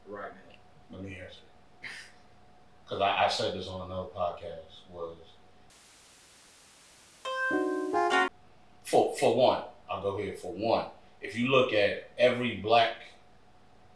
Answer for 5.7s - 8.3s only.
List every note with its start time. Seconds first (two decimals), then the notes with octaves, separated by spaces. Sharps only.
7.25 C5
7.51 D4 D#4 F#4
7.93 F4 G#4 G5 G#5
8.10 A#3 C#4 F4 F#4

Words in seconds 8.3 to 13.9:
for for one, I'll go here for one. If you look at every black,